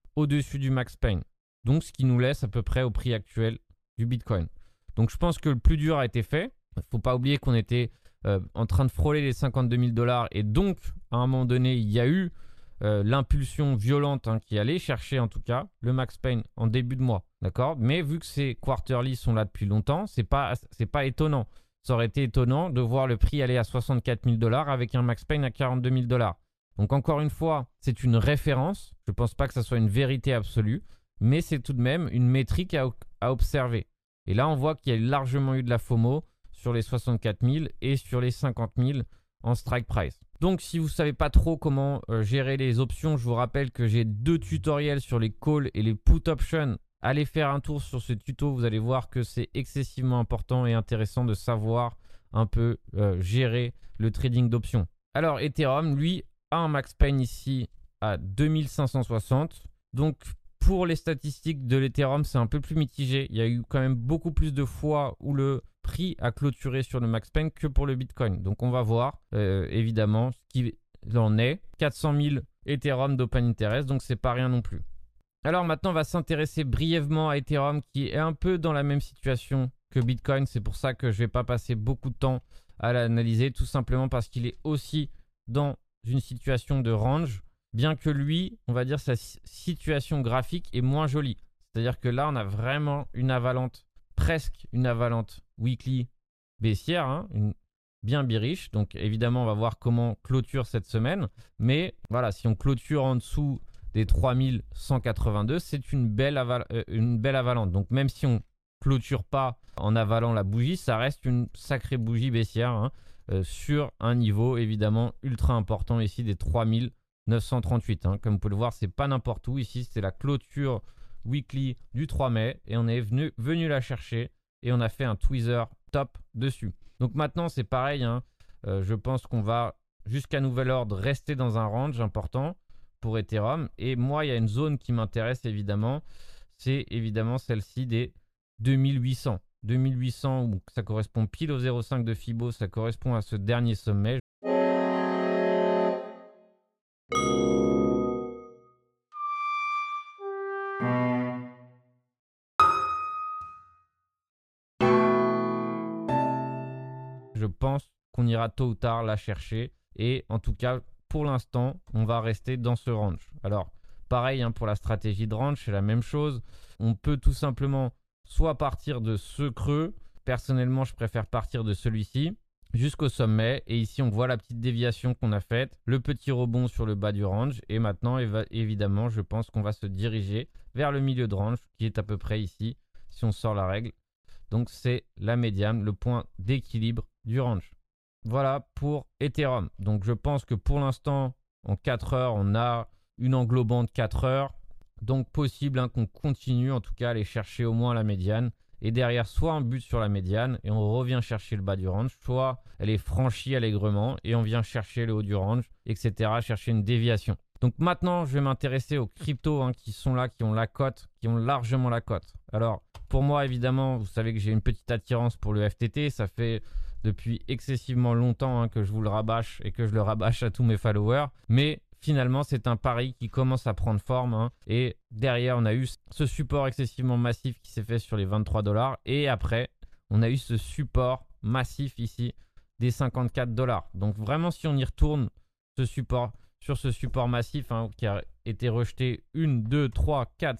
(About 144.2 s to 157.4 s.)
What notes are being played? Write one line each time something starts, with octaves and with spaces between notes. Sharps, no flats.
F#3 A3 C4 G#4 D#5
C#2 B2 A#4 D#6
D6
G4
B2
D#6
B2 E3 A3 F#4 G5
C3 D5 D#5 A5